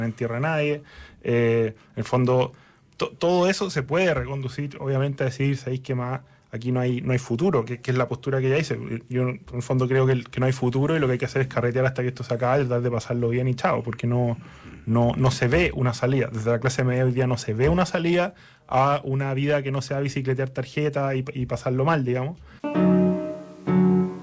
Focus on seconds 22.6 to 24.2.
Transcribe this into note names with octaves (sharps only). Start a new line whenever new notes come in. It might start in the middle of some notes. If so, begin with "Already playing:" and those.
D4
F#2 D3 F#3 D#4
F#2 D3 F#3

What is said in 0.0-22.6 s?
en tierra nadie. eh, en el fondo, to- todo eso se puede reconducir, obviamente, a decir, ¿sabéis qué más? Aquí no hay, no hay futuro, que, que es la postura que ella dice. Yo, en el fondo, creo que, que no hay futuro y lo que hay que hacer es carretear hasta que esto se acabe, tratar de pasarlo bien y chao, porque no, no, no se ve una salida. Desde la clase media hoy día no se ve una salida a una vida que no sea bicicletear tarjeta y, pasarlo mal, digamos,